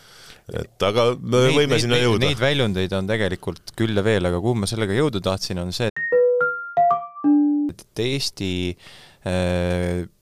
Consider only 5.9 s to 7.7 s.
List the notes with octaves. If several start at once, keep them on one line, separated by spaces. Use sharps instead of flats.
A#6
B4
F6
F5
D6
D4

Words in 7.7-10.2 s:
et Eesti äh,